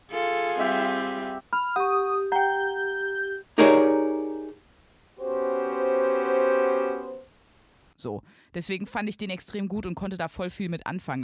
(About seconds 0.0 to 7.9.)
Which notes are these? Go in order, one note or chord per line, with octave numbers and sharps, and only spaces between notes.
F4 G#4 A4
G3 C4 G4 E5 F#5
B5 F6
G4 F#5 C#6 D#6
F#5 G5 A#5 G6
D#4 G4 G#4 A#4 C#5 D5
B3 C#4 F#4 G4 C5